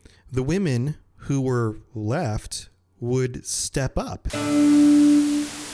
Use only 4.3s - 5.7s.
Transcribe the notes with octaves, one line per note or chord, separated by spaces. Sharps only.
D2 D3 D4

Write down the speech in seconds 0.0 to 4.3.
the women who were left would step up.